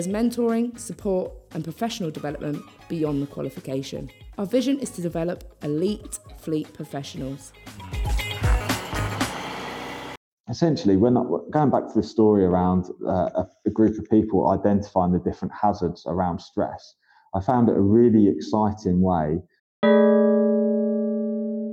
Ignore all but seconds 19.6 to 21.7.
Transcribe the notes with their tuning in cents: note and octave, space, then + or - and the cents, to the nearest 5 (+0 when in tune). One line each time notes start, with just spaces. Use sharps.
A3 +0 G#4 +0 D5 -5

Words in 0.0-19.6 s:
as mentoring, support, and professional development beyond the qualification. Our vision is to develop elite fleet professionals. Essentially, when going back to the story around uh, a group of people identifying the different hazards around stress, I found it a really exciting way